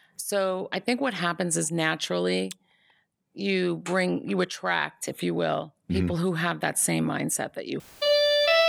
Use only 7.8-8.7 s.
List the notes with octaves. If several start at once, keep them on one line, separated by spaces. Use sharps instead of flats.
D5
E5